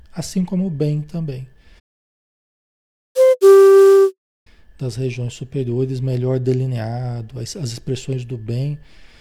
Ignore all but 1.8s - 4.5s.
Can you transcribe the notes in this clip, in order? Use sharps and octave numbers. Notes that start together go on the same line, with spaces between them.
C5
G4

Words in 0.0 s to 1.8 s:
Assim como o bem também.